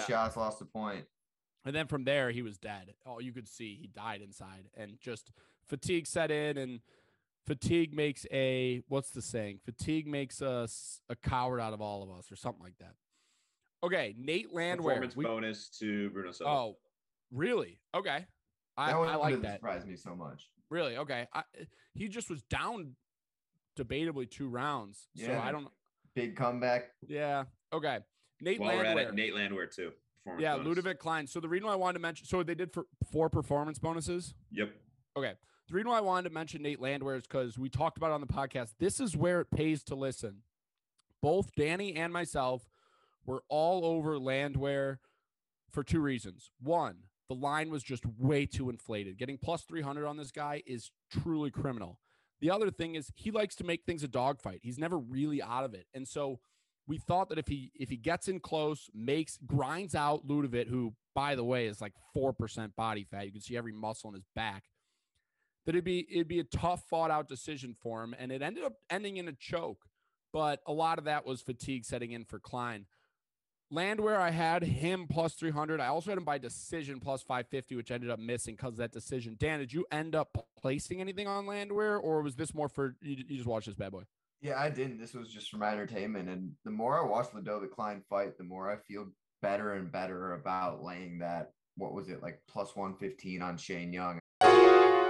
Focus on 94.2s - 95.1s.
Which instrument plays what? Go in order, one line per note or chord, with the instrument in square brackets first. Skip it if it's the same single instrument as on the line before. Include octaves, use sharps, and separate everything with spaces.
[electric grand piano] F4 F#4 G#4 A#4 C#5 F#5